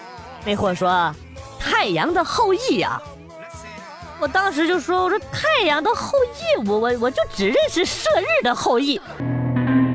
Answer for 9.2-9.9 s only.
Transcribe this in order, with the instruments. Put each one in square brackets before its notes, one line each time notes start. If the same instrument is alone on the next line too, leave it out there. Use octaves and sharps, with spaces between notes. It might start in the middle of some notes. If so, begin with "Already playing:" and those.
Already playing: [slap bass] E2 B2 C#4
B3
C4